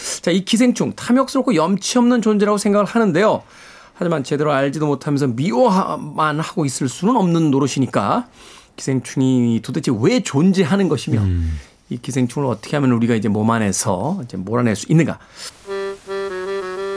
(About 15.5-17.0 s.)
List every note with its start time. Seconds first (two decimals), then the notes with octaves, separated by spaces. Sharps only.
15.67 G3
16.08 G3
16.30 F#3
16.46 G3
16.62 F#3
16.77 G3